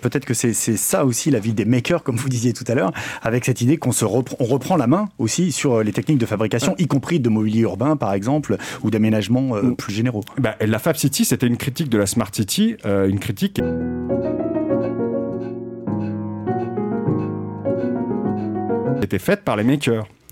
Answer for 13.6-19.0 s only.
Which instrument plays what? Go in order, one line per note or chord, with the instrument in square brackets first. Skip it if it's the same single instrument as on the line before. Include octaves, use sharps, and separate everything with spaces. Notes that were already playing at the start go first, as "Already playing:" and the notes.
Already playing: [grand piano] E2 B2 F#3 B3 B4
B3 B4
A#2 F#3 C#4 C#5
D#4 D#5
E4 E5
D#4 D#5
A#2 F#3 C#4 C#5
C#4 C#5
A#3 A#4
C#4 C#5
A#2 F#3
G#2 E3
A#2 F#3 F#4
F#4
G#3 G#4
A#3 A#4
G#2 D#3 F#3
A#2 F#3 C#4 C#5
B3 B4
A#3 A#4
G#3 G#4
G#2 F#3 F#4
E4
F#4
A#3 A#4
C#3 B3 B4